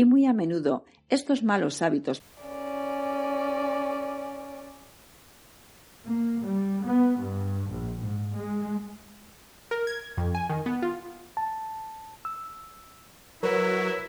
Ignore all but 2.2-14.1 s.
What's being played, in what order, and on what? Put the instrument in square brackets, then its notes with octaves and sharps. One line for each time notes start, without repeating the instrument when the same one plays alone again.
[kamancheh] C#4 D5
[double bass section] A#3
G3
B3
G2
A#1
G#2
G#3
[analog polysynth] A#4
G#6
F2
G#5
D#3
B3
F4
[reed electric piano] A5
E6
[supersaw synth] F#3 [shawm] E4 [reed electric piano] A#4 B4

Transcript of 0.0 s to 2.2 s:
muy a menudo estos malos hábitos